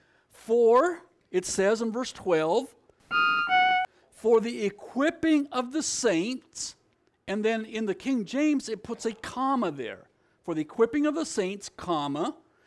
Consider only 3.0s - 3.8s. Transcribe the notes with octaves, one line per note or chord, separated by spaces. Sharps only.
D#6 F6
F#5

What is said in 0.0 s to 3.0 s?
for, it says in verse 12,